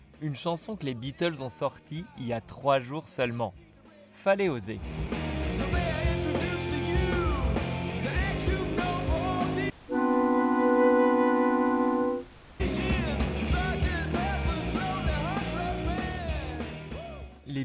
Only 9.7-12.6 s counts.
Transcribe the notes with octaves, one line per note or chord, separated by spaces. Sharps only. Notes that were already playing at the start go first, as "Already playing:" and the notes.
B3 C4 D4 F4 B4